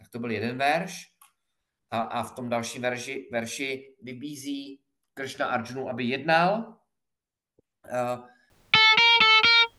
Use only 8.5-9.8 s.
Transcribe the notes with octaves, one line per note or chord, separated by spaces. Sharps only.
A4
A#4
A4
A#4